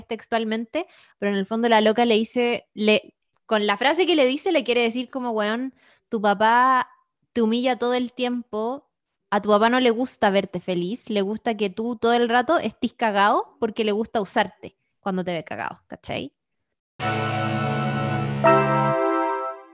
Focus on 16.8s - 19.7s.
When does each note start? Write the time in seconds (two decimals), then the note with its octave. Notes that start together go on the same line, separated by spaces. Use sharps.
17.00 C#2 A2 F#5 E6
18.44 E4 G4 C5 E5 A#5 E6